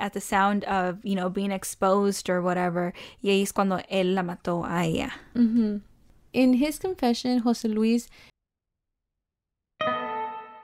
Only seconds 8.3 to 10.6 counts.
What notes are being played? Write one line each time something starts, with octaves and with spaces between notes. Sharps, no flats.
D#5
B3
A4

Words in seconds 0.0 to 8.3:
At the sound of, you know, being exposed or whatever. Y ahí es cuando él la mató a ella. In his confession, José Luis